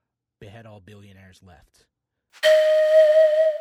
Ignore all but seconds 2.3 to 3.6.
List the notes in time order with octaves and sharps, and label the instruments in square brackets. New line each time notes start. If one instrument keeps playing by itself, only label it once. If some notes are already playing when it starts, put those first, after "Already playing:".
[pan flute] D#5